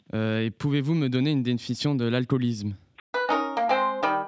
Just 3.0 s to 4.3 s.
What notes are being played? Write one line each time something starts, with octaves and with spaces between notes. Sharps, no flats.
B4
C#4 D#4 A#4
A#3
G#3 C4 C5
D#3 G3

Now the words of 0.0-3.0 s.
Euh, Et pouvez-vous me donner une définition de l'alcoolisme?